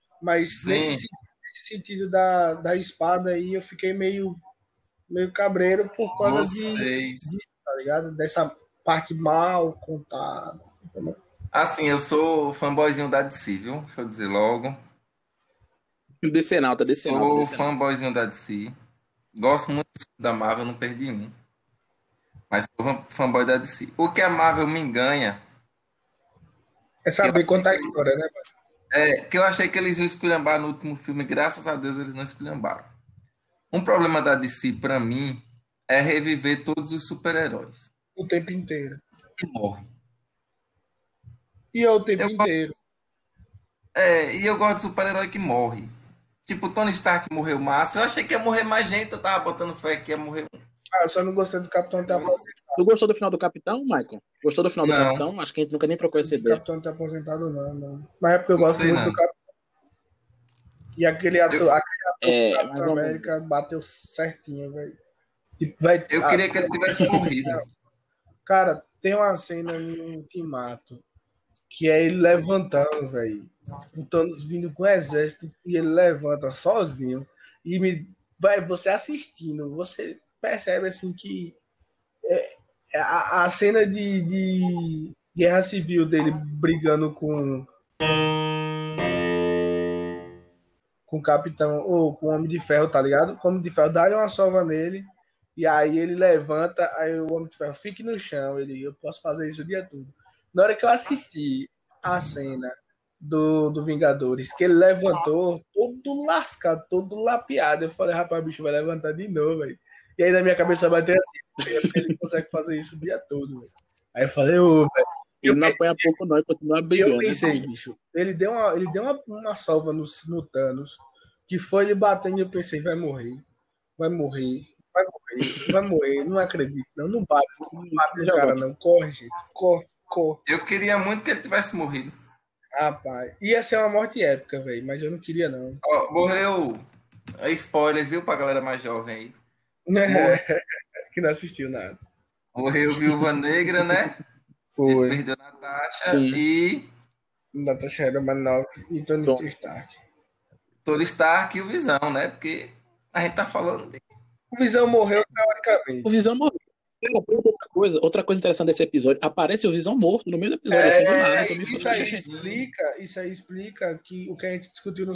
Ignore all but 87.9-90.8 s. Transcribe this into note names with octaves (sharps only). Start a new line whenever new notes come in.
D#3
F2